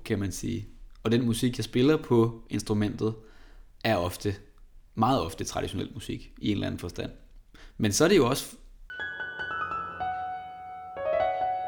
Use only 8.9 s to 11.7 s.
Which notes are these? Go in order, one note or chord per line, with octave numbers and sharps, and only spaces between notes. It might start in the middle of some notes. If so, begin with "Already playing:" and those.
Already playing: F#6
G#6
F#6
F#6
E6
D#6
E6
F#5
C#5
D#5
E5
F#5
F#5